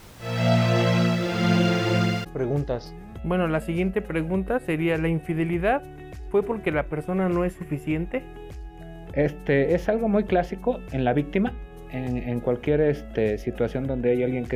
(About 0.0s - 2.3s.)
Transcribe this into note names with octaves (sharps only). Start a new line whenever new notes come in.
A#2 F3 E5
A2 F3 F5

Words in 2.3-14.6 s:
preguntas. Bueno, la siguiente pregunta sería, ¿la infidelidad fue porque la persona no es suficiente? Este es algo muy clásico en la víctima, en, cualquier este, situación donde hay alguien que